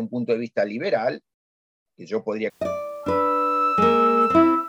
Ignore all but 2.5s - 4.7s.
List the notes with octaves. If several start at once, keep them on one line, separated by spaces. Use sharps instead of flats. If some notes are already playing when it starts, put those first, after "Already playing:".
D5 D#5
D4 B4 E6
G#3 A#3
C4 E4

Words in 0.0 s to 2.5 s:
un punto de vista liberal, que yo podría